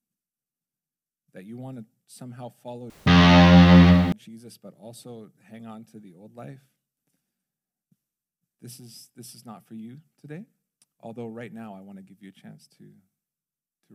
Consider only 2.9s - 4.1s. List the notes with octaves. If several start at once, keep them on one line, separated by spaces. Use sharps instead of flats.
F2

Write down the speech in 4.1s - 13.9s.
Jesus but also hang on to the old life, this is, this is not for you today. Although right now I want to give you a chance to, to